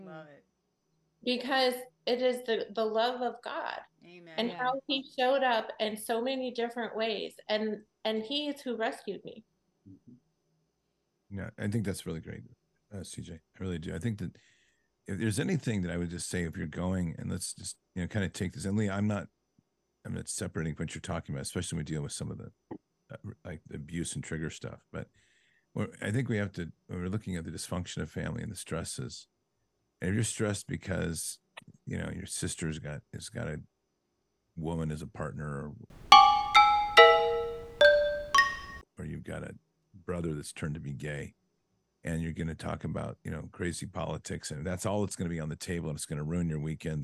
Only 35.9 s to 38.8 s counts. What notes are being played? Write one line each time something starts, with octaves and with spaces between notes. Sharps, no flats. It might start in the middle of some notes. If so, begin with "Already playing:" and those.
G5 G#5 C#6 D6 F#7
G#5 E6 C7
A#4 E5 G#5 E6 B6 F7
D5 G6
C#6 A#6